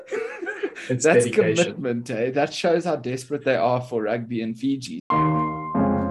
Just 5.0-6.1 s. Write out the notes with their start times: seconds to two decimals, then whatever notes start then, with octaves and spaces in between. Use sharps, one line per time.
5.10 D#2 D#3 A#3 C6
5.74 F2 C#3 G#3 C#4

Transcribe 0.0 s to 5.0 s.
It's that's dedication. commitment, eh? That shows how desperate they are for rugby in Fiji.